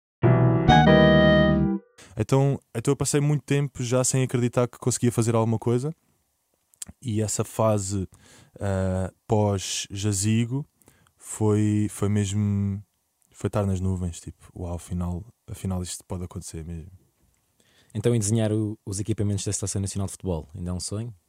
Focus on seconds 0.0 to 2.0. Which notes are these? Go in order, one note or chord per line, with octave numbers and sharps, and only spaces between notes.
C2 B2 E3 F#3
D2 D3 D#3 A#3 D#5 F#5 G#5
G3 E4 G4 A#4 B4 D#5